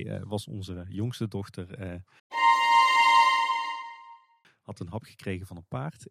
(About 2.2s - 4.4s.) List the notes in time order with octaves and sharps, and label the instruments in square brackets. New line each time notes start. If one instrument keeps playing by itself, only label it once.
[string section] A#5 C6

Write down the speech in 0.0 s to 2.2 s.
eh, was onze jongste dochter...